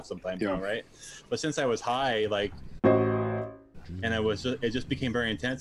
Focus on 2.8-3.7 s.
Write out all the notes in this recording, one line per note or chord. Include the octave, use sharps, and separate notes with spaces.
A1 F#4 C5 D#5